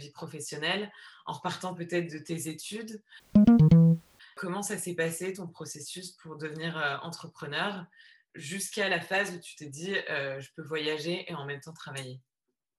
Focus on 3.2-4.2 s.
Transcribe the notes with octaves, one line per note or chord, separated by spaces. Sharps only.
G#3
A#3
D#3
E3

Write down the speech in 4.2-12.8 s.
Comment ça s'est passé, ton processus pour devenir entrepreneur, jusqu'à la phase où tu t'es dit, euh, je peux voyager et en même temps travailler